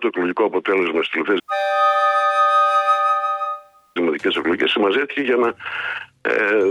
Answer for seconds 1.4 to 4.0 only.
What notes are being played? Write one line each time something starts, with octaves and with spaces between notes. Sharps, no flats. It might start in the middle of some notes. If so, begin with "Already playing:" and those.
D5 G5 D#6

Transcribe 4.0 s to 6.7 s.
δημοτικές εκλογές συμμαζέθηκε για να ε,